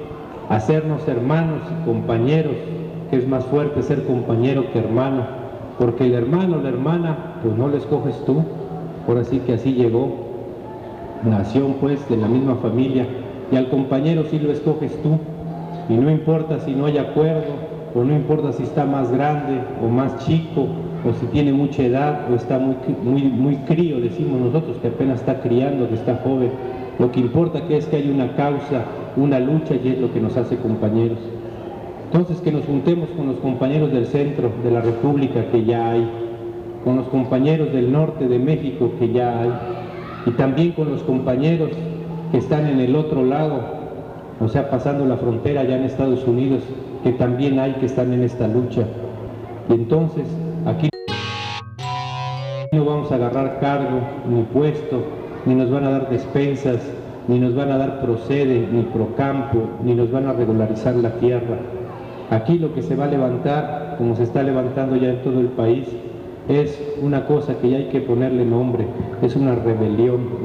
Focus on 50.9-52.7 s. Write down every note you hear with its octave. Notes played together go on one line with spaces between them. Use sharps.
F#4 A#4
G2 A#2 G#4 A#4 C#6 D#6 G6
C3 F#5 B5
C#5